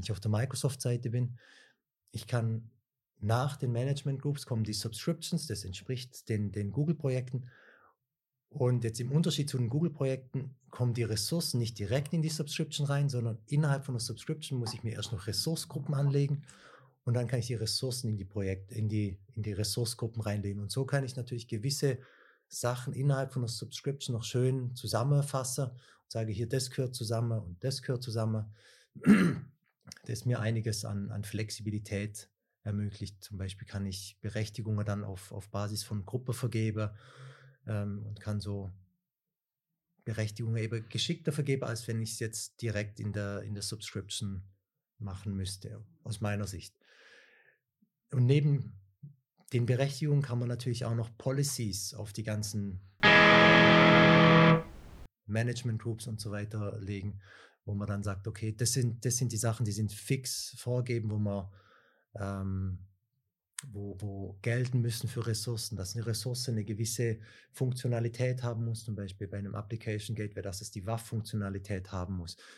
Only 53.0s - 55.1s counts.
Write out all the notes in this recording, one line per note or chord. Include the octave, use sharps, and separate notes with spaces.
E3 G#3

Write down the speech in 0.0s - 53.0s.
ich auf der Microsoft-Seite bin, ich kann nach den Management Groups kommen die Subscriptions, das entspricht den, den Google-Projekten. Und jetzt im Unterschied zu den Google-Projekten kommen die Ressourcen nicht direkt in die Subscription rein, sondern innerhalb von der Subscription muss ich mir erst noch Ressourcegruppen anlegen und dann kann ich die Ressourcen in die Projekte, in die, in die Ressourcegruppen reinlegen. Und so kann ich natürlich gewisse Sachen innerhalb von der Subscription noch schön zusammenfassen und sage hier, das gehört zusammen und das gehört zusammen. Das ist mir einiges an, an Flexibilität ermöglicht. Zum Beispiel kann ich Berechtigungen dann auf, auf Basis von Gruppe vergeben ähm, und kann so Berechtigungen eben geschickter vergeben, als wenn ich es jetzt direkt in der, in der Subscription machen müsste, aus meiner Sicht. Und neben den Berechtigungen kann man natürlich auch noch Policies auf die ganzen